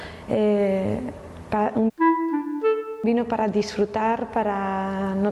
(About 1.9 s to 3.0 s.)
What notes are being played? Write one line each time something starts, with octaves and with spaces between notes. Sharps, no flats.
E4
D4
A4